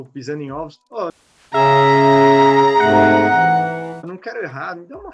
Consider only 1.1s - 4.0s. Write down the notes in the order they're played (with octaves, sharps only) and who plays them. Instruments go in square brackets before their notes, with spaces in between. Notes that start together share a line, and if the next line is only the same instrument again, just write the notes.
[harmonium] C#3 C#4 [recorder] G#4 [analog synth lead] E5 [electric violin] A#5
[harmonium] G#2 C3 A3 [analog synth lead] F#5
[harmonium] E3